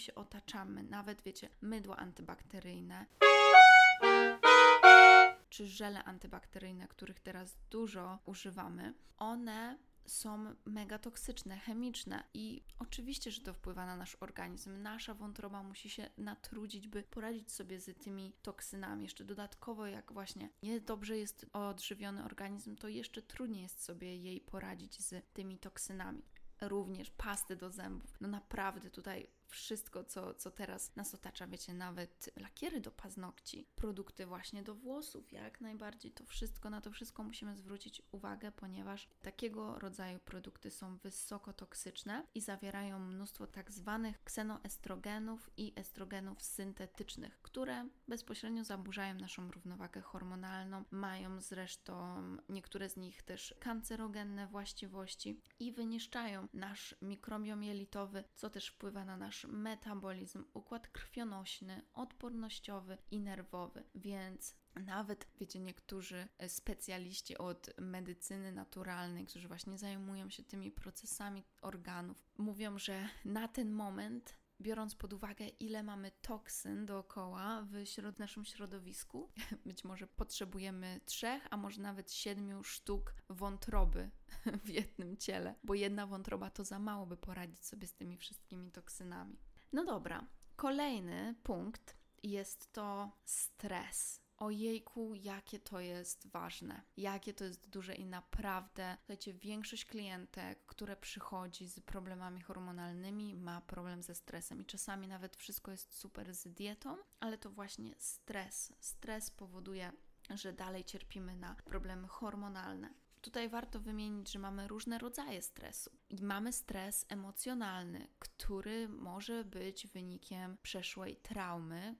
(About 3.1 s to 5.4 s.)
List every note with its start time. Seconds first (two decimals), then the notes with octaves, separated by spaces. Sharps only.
3.21 G#4 C#5
3.53 F#5
4.02 A#3 G4
4.44 D#4 G#4 A#4 B4
4.83 F#4 A#4 F5 F#5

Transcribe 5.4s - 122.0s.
czy żele antybakteryjne, których teraz dużo używamy, one są mega toksyczne, chemiczne i oczywiście, że to wpływa na nasz organizm. Nasza wątroba musi się natrudzić, by poradzić sobie z tymi toksynami. Jeszcze dodatkowo, jak właśnie niedobrze jest odżywiony organizm, to jeszcze trudniej jest sobie jej poradzić z tymi toksynami również pasty do zębów. No naprawdę tutaj wszystko, co, co teraz nas otacza, wiecie, nawet lakiery do paznokci, produkty właśnie do włosów, jak najbardziej to wszystko, na to wszystko musimy zwrócić uwagę, ponieważ takiego rodzaju produkty są wysoko toksyczne i zawierają mnóstwo tak zwanych ksenoestrogenów i estrogenów syntetycznych, które bezpośrednio zaburzają naszą równowagę hormonalną, mają zresztą niektóre z nich też kancerogenne właściwości i wyniszczają nasz mikrobiom jelitowy, co też wpływa na metabolizm, układ krwionośny, odpornościowy i nerwowy. Więc nawet, wiecie, niektórzy specjaliści od medycyny naturalnej, którzy właśnie zajmują się tymi procesami organów, mówią, że na ten moment biorąc pod uwagę, ile mamy toksyn dookoła w środ naszym środowisku, być może potrzebujemy trzech, a może nawet siedmiu sztuk wątroby w jednym ciele, bo jedna wątroba to za mało, by poradzić sobie z tymi wszystkimi toksynami. No dobra, kolejny punkt jest to stres ojejku, jakie to jest ważne, jakie to jest duże i naprawdę, słuchajcie, większość klientek, które przychodzi z problemami hormonalnymi, ma problem ze stresem i czasami nawet wszystko jest super z dietą, ale to właśnie stres. Stres powoduje, że dalej cierpimy na problemy hormonalne. Tutaj warto wymienić, że mamy różne rodzaje stresu. I mamy stres emocjonalny, który może być wynikiem przeszłej traumy,